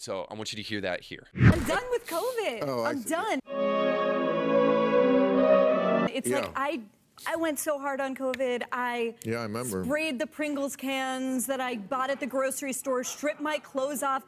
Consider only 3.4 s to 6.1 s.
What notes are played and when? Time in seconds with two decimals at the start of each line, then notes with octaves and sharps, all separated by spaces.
3.49 F3 G#3 C4 C#5 D#5
4.23 E3 A3 C#4 B4 C#5
4.98 G3 C4
5.35 C#5 D#5
5.72 D#3 F#3 A#3 C#4 D5 E5